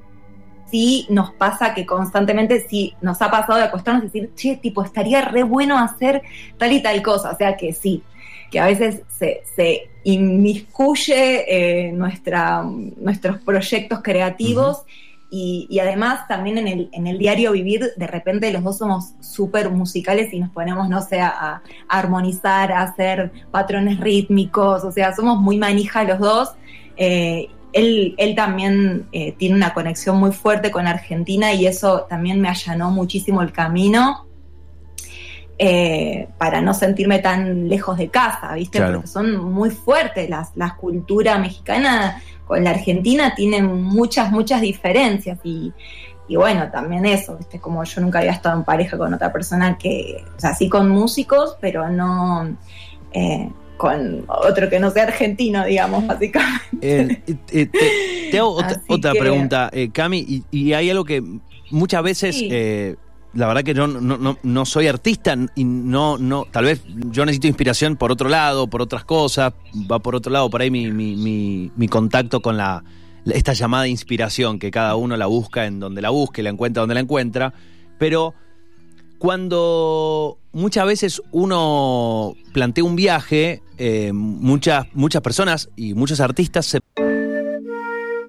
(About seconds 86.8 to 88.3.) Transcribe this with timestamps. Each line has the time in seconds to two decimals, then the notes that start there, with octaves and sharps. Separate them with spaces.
86.97 A3 C#4 A4 D5
87.64 A#4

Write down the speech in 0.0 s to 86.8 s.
sí nos pasa que constantemente, sí nos ha pasado de acostarnos y decir, che, tipo, estaría re bueno hacer tal y tal cosa. O sea que sí, que a veces se, se inmiscuye eh, nuestra, nuestros proyectos creativos. Y, además también en el, en el diario vivir, de repente los dos somos súper musicales y nos ponemos, no sé, a, armonizar, a hacer patrones rítmicos, o sea, somos muy manija los dos eh, él, él, también eh, tiene una conexión muy fuerte con Argentina y eso también me allanó muchísimo el camino eh, para no sentirme tan lejos de casa, ¿viste? Porque son muy fuertes las, las culturas mexicanas con la Argentina tienen muchas, muchas diferencias y, bueno, también eso, ¿viste? Como yo nunca había estado en pareja con otra persona que, o sea, sí con músicos, pero no con otro que no sea argentino, digamos, básicamente. Eh, eh, te, hago otra, pregunta, eh, Cami, y, hay algo que muchas veces, la verdad que yo no, soy artista y no, no, tal vez yo necesito inspiración por otro lado, por otras cosas, va por otro lado, por ahí mi, mi, mi, contacto con la esta llamada inspiración, que cada uno la busca en donde la busque, la encuentra donde la encuentra, pero cuando muchas veces uno plantea un viaje, eh, muchas, muchas personas y muchos artistas se